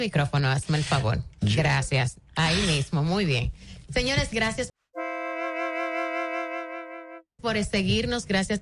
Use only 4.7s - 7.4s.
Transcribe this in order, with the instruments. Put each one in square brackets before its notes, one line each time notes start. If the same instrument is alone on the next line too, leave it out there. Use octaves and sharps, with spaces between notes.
[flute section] E4 C5 F5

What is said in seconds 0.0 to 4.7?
micrófono, hazme el favor. Gracias. Ahí mismo, muy bien. Señores, gracias